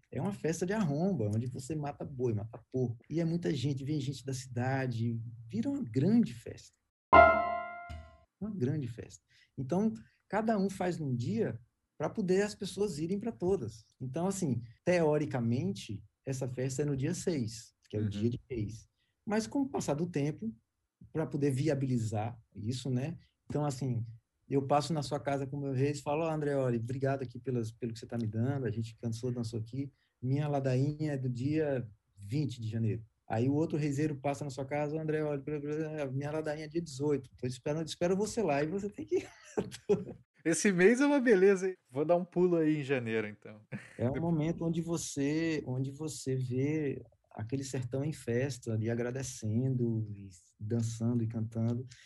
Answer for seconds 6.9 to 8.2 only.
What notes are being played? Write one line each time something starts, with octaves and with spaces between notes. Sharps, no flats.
E5 F5 C6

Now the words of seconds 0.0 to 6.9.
É uma festa de arromba, onde você mata boi, mata porco. E é muita gente, vem gente da cidade, vira uma grande festa,